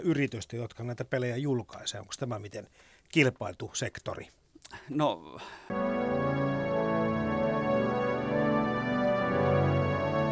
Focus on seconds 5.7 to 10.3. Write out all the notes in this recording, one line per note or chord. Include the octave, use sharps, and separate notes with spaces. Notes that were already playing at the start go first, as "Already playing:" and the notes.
Already playing: A2 G3 B3 C#5
E2 C#3 G3
A2 E3 A3
E2 D3 A3 C#5
B2 G3 B3 C#5
E2 D3 A3 D5
B2 G3 B3 D5
F#2 C#3 E3 G3 B3 C#5
E2 D3 A3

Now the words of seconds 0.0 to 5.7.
yritystä, jotka näitä pelejä julkaisee? Onko tämä miten kilpailtu sektori? No